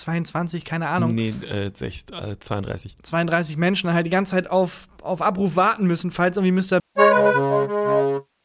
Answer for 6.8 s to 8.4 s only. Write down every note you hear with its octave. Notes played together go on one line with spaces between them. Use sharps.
G#3 C#5
B4
C#3
B4
C#3
G#3
G#3
C#3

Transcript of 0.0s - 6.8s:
22, keine Ahnung. Nee, äh, echt, äh, 32. 32 Menschen halt die ganze Zeit auf, auf Abruf warten müssen, falls irgendwie Mr.